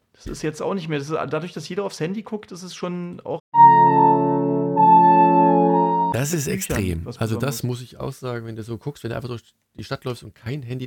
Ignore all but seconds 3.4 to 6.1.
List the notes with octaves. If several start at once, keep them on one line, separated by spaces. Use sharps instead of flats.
C#3 F3 A3 C#4 A#5
A5
F3 A3 C#4 A5
G#5
A#5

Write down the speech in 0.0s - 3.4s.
Das ist jetzt auch nicht mehr. Ist, dadurch, dass jeder aufs Handy guckt, ist es schon auch.